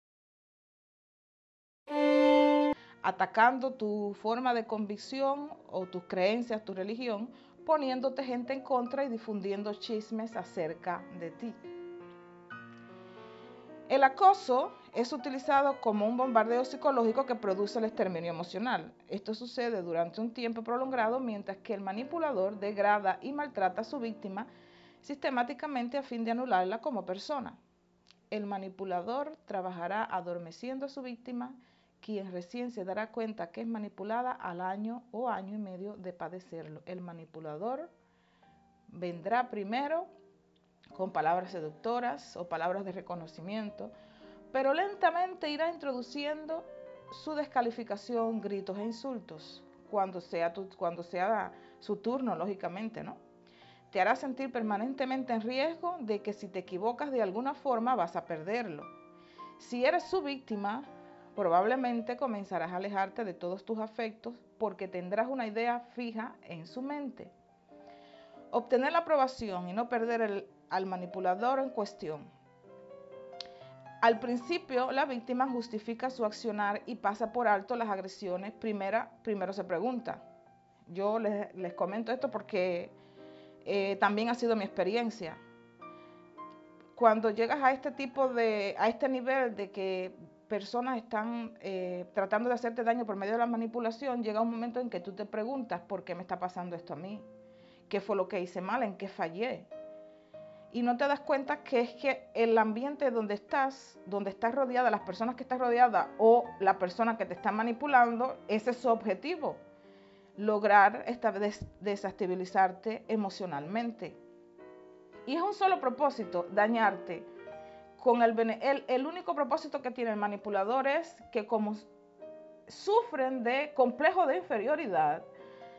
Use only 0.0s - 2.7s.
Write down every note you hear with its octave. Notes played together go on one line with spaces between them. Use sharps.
D4 C5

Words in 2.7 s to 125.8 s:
atacando tu forma de convicción o tus creencias, tu religión, poniéndote gente en contra y difundiendo chismes acerca de ti. El acoso es utilizado como un bombardeo psicológico que produce el exterminio emocional. Esto sucede durante un tiempo prolongado mientras que el manipulador degrada y maltrata a su víctima sistemáticamente a fin de anularla como persona. El manipulador trabajará adormeciendo a su víctima, quien recién se dará cuenta que es manipulada al año o año y medio de padecerlo. El manipulador vendrá primero con palabras seductoras o palabras de reconocimiento, pero lentamente irá introduciendo su descalificación, gritos e insultos, cuando sea, sea su turno, lógicamente, ¿no? Te hará sentir permanentemente en riesgo de que si te equivocas de alguna forma vas a perderlo. Si eres su víctima, probablemente comenzarás a alejarte de todos tus afectos porque tendrás una idea fija en su mente. Obtener la aprobación y no perder al manipulador en cuestión. Al principio, la víctima justifica su accionar y pasa por alto las agresiones. Primera, primero se pregunta. Yo les, comento esto porque eh, también ha sido mi experiencia. Cuando llegas a este tipo de, a este nivel de que personas están eh, tratando de hacerte daño por medio de la manipulación, llega un momento en que tú te preguntas, ¿por qué me está pasando esto a mí? ¿Qué fue lo que hice mal? ¿En qué fallé? Y no te das cuenta que es que el ambiente donde estás, donde estás rodeada, las personas que estás rodeada o la persona que te está manipulando, ese es su objetivo, lograr esta desestabilizarte emocionalmente. Y es un solo propósito, dañarte con el, el, único propósito que tiene el manipulador es que como sufren de complejo de inferioridad